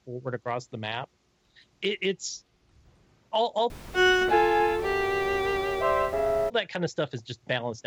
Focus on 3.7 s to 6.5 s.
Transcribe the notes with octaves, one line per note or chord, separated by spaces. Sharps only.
F#4 F#5
F4 A4 G#5
F#2 G4
C5 D5 E5
C#3 E5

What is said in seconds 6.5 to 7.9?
that kind of stuff is just balanced